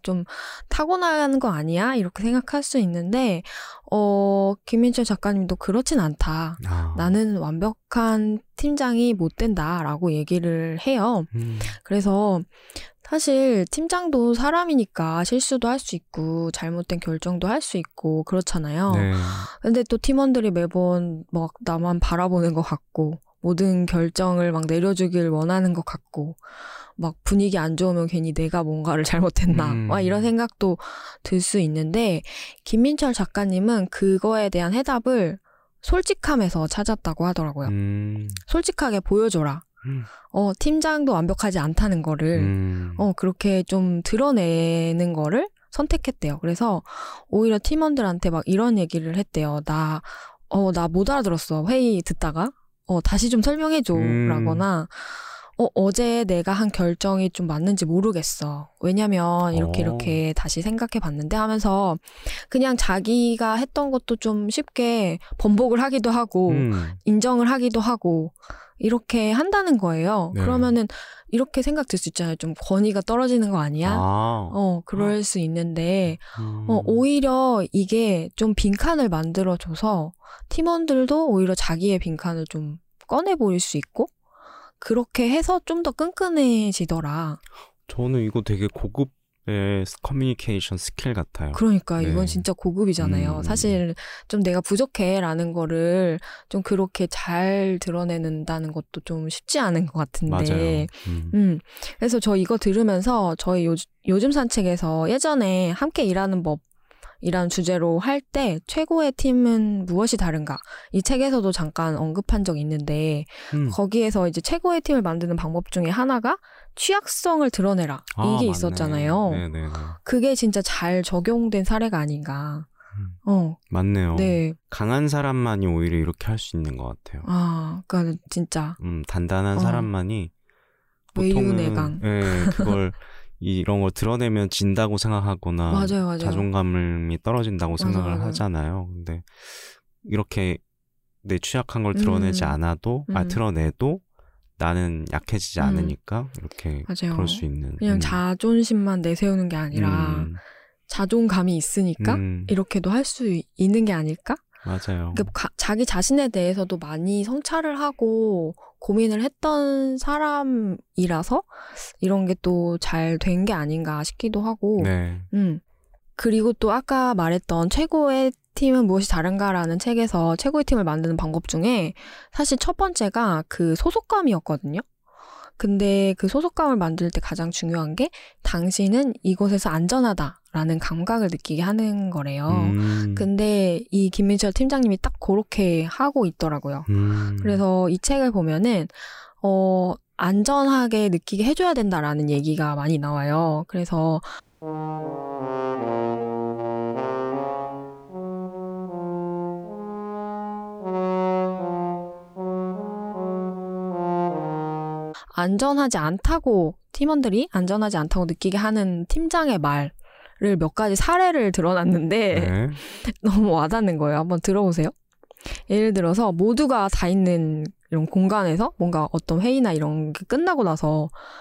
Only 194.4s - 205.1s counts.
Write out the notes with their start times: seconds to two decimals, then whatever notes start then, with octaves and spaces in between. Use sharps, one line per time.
194.62 D#3
195.01 C#3
195.39 C3
195.78 A#2
196.17 A#2
196.55 A#2
196.94 C3
197.32 C#3
198.10 F#3
198.49 F#3
198.88 F3
199.65 G#3
200.82 F#3
201.59 F3
202.36 F#3
202.75 G#3
203.14 F#3
203.53 F#3
203.91 F3
204.30 D#3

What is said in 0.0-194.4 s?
좀 타고나는 거 아니야? 이렇게 생각할 수 있는데 어 김민철 작가님도 그렇진 않다. 아. 나는 완벽한 팀장이 못 된다라고 얘기를 해요. 음. 그래서 사실 팀장도 사람이니까 실수도 할수 있고 잘못된 결정도 할수 있고 그렇잖아요. 네. 근데 또 팀원들이 매번 막 나만 바라보는 것 같고 모든 결정을 막 내려주길 원하는 것 같고 막 분위기 안 좋으면 괜히 내가 뭔가를 잘못했나 음. 막 이런 생각도 들수 있는데 김민철 작가님은 그거에 대한 해답을 솔직함에서 찾았다고 하더라고요. 음. 솔직하게 보여줘라. 음. 어, 팀장도 완벽하지 않다는 거를 음. 어, 그렇게 좀 드러내는 거를 선택했대요. 그래서 오히려 팀원들한테 막 이런 얘기를 했대요. 나, 어, 나못 알아들었어. 회의 듣다가. 어, 다시 좀 설명해줘. 음. 라거나, 어, 어제 내가 한 결정이 좀 맞는지 모르겠어. 왜냐면 이렇게 어. 이렇게 다시 생각해 봤는데 하면서 그냥 자기가 했던 것도 좀 쉽게 번복을 하기도 하고 음. 인정을 하기도 하고 이렇게 한다는 거예요. 네. 그러면은 이렇게 생각 들수 있잖아요. 좀 권위가 떨어지는 거 아니야? 아. 어, 그럴 수 있는데 음. 어, 오히려 이게 좀 빈칸을 만들어 줘서 팀원들도 오히려 자기의 빈칸을 좀 꺼내 보일 수 있고 그렇게 해서 좀더 끈끈해지더라. 저는 이거 되게 고급 커뮤니케이션 스킬 같아요. 그러니까 네. 이건 진짜 고급이잖아요. 음. 사실 좀 내가 부족해라는 거를 좀 그렇게 잘 드러내는다는 것도 좀 쉽지 않은 것 같은데. 음. 음. 그래서 저 이거 들으면서 저희 요, 요즘 산책에서 예전에 함께 일하는 법 이란 주제로 할때 최고의 팀은 무엇이 다른가 이 책에서도 잠깐 언급한 적이 있는데 음. 거기에서 이제 최고의 팀을 만드는 방법 중에 하나가 취약성을 드러내라 아, 이게 맞네. 있었잖아요. 네네네. 그게 진짜 잘 적용된 사례가 아닌가. 음. 어, 맞네요. 네. 강한 사람만이 오히려 이렇게 할수 있는 것 같아요. 아, 그니까 진짜 음, 단단한 어. 사람만이 외유내강. 예, 그걸 이런 걸 드러내면 진다고 생각하거나 맞아요, 맞아요. 자존감이 떨어진다고 맞아, 생각을 맞아요. 하잖아요. 근데 이렇게 내 취약한 걸 드러내지 음. 않아도 아 음. 드러내도 나는 약해지지 음. 않으니까 이렇게 맞아요. 그럴 수 있는 그냥 음. 자존심만 내세우는 게 아니라 음, 자존감이 있으니까 음, 이렇게도 할수 있는 게 아닐까? 맞아요. 그 가- 자기 자신에 대해서도 많이 성찰을 하고 고민을 했던 사람이라서 이런 게또잘된게 아닌가 싶기도 하고, 네. 음. 그리고 또 아까 말했던 최고의 팀은 무엇이 다른가라는 책에서 최고의 팀을 만드는 방법 중에 사실 첫 번째가 그 소속감이었거든요. 근데 그 소속감을 만들 때 가장 중요한 게 당신은 이곳에서 안전하다 라는 감각을 느끼게 하는 거래요. 음, 근데 이 김민철 팀장님이 딱 그렇게 하고 있더라고요. 음, 그래서 이 책을 보면은 어 안전하게 느끼게 해줘야 된다라는 얘기가 많이 나와요. 그래서